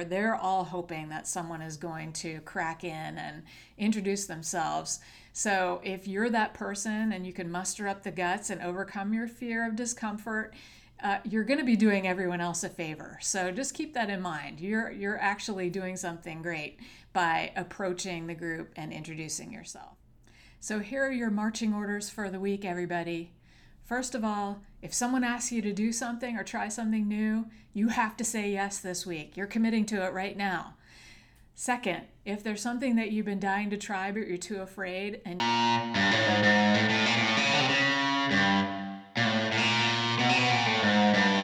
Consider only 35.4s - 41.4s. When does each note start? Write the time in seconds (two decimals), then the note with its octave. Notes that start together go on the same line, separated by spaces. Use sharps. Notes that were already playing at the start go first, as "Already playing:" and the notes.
Already playing: A#2
35.95 G2
36.11 A2
36.26 G#2
36.43 G#2
36.74 A2
36.89 A2
37.06 A#2
37.17 A#2
37.21 A2
37.37 C#3
37.53 D3
37.61 C3
37.69 C#3
38.31 G2
39.17 A#2
39.25 A2
39.52 A2
39.57 A#2
40.19 B2
40.29 C3
40.37 B2
40.51 A#2
40.66 A2
40.82 G#2
41.14 G2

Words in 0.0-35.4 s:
They're all hoping that someone is going to crack in and introduce themselves. So, if you're that person and you can muster up the guts and overcome your fear of discomfort, uh, you're going to be doing everyone else a favor. So just keep that in mind. You're you're actually doing something great by approaching the group and introducing yourself. So here are your marching orders for the week, everybody. First of all, if someone asks you to do something or try something new, you have to say yes this week. You're committing to it right now. Second, if there's something that you've been dying to try but you're too afraid and